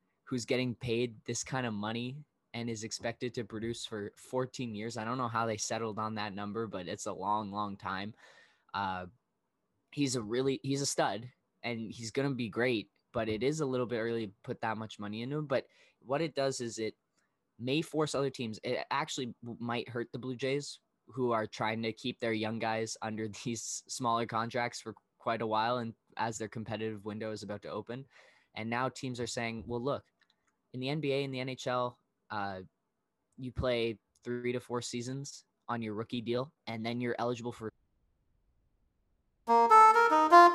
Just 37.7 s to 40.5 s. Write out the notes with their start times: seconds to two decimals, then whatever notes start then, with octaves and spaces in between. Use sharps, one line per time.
39.48 A#3
39.70 A4
39.95 A#4
40.11 D#4
40.31 F4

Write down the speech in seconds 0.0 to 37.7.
who's getting paid this kind of money and is expected to produce for 14 years. I don't know how they settled on that number, but it's a long, long time. Uh, he's a really he's a stud and he's gonna be great, but it is a little bit early to put that much money into him. But what it does is it may force other teams. It actually might hurt the Blue Jays who are trying to keep their young guys under these smaller contracts for quite a while and as their competitive window is about to open. And now teams are saying, well, look, in the NBA and the NHL, uh, you play three to four seasons on your rookie deal, and then you're eligible for